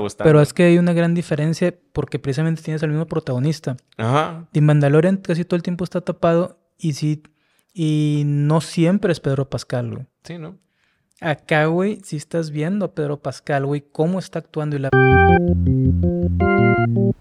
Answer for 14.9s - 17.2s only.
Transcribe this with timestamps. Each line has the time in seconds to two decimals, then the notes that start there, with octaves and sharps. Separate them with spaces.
14.93 C3 G4 G5
15.11 F2
15.29 F3
15.48 F2
15.67 C3
15.85 F2
16.03 F3
16.22 F2
16.40 G3 F4 F5
16.58 A#2
16.78 A#2
16.96 G3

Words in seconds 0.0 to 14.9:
gustando. pero es que hay una gran diferencia porque precisamente tienes al mismo protagonista. Ajá. The Mandalorian casi todo el tiempo está tapado y sí, y no siempre es Pedro Pascal, güey. Sí, ¿no? Acá, güey, sí estás viendo a Pedro Pascal, güey, cómo está actuando. Y la